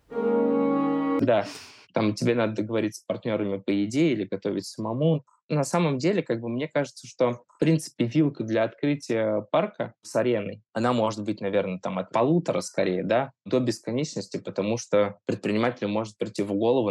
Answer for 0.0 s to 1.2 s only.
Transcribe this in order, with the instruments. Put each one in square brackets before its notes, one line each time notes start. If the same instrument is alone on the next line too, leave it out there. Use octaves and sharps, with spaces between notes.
[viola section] D#3 G#3 A#3 C#4 A#4